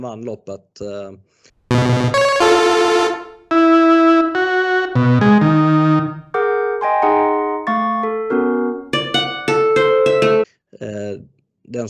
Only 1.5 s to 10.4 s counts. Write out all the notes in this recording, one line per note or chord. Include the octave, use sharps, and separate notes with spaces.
B2
C#5
F4 A4
E4
F#4
B2
G#3
D#3
G#4 A#4 F#5 D6 G6
D#5 G5 G#5 C6
D#4 G#4 D#5 F#5 A#5 C6
A3 F5 C#6 A6
A4
B3 C#4 F#4 A#4
D5
F#5
A4
C5
E5
A3